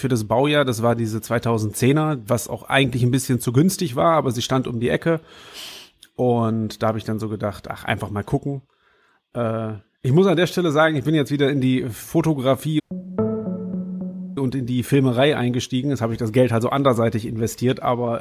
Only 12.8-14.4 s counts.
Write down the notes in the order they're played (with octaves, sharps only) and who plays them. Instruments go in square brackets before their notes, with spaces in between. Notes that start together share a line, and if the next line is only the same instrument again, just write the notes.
[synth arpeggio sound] F#3
A2 A3 A4
F#3
F#3
F#3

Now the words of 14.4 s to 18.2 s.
und in die Filmerei eingestiegen. Jetzt habe ich das Geld also anderseitig investiert, aber